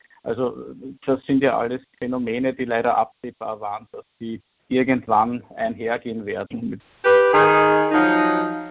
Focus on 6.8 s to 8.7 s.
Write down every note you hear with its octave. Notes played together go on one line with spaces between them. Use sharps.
G4 B4
D#3 G#4
F3 F#3 D#4